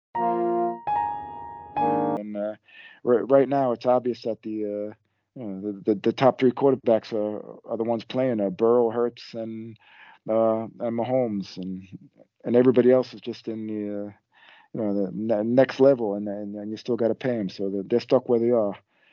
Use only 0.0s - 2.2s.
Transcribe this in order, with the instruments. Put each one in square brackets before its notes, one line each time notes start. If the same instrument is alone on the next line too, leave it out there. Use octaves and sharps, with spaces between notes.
[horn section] F3 A#3 F4 [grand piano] A#5
[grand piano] G#5
A#5
[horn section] G#2 D#3 A#3 D4 [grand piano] G#5